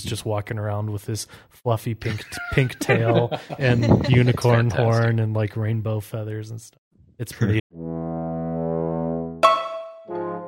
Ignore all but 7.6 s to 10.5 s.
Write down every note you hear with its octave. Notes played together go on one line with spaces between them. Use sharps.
E2
E5 C#6
G#2 F3 G#3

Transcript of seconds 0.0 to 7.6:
just walking around with his fluffy pink pink tail and unicorn horn and like rainbow feathers and stuff it's pretty